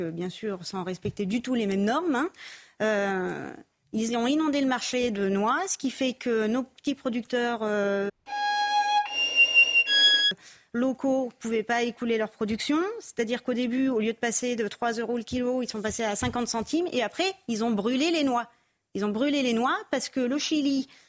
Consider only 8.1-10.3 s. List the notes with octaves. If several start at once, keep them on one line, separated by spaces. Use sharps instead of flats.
G#5
F7
G#6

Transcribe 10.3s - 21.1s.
locaux ne pouvaient pas écouler leur production. C'est-à-dire qu'au début, au lieu de passer de 3 euros le kilo, ils sont passés à 50 centimes. Et après, ils ont brûlé les noix. Ils ont brûlé les noix parce que le Chili